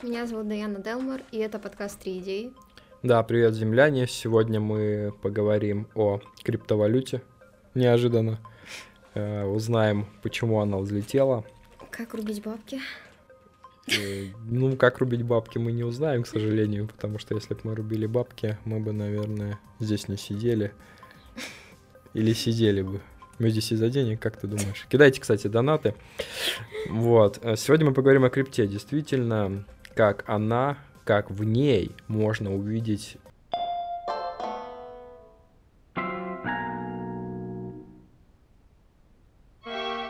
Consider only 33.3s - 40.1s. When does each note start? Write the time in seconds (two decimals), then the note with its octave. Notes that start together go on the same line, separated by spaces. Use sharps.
33.54 F5
34.08 A4 C5 D5
34.40 A3 B3
35.97 F#3 C4 F4 E5 C6
36.45 B1 A#3 F#5 G#5 A#5
39.66 A#3 G4 E5 C#6